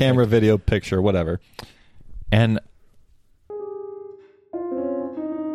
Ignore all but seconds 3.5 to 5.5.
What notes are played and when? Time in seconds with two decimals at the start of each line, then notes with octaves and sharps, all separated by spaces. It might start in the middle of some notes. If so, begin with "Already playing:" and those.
Already playing: G#4
3.59 G4
4.53 F4
4.71 C4
4.77 C#4
5.00 C#4
5.17 D#4
5.32 D#4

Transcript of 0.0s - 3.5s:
camera video picture, whatever, and